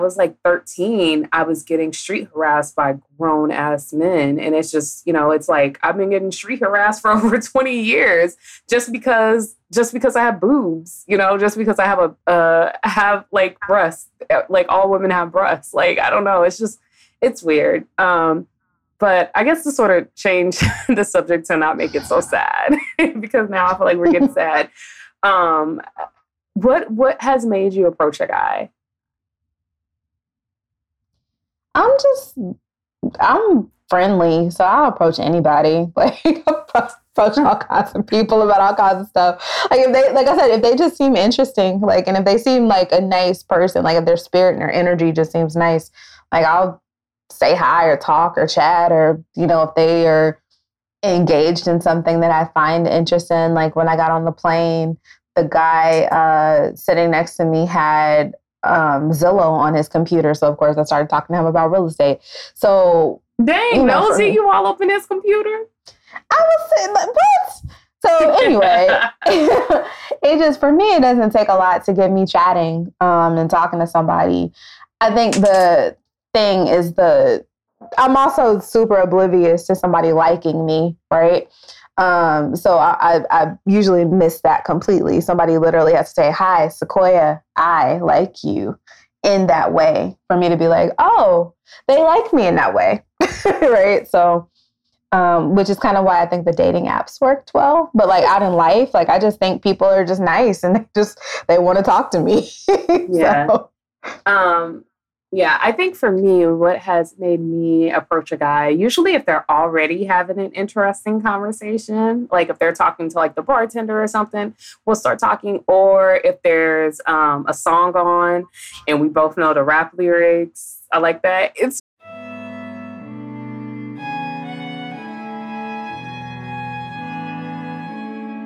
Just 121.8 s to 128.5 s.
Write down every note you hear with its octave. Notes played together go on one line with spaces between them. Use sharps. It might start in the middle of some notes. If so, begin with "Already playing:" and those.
G#2 F#3 B3 E5
B2 A3 D4
C#3 E3 B3 G#5
F#5
D3 A3 E4 G#5
G#5
E2 B2 F#3
G#5
A2 E3 B3 D4
G#5
D3 A3 C#4 E4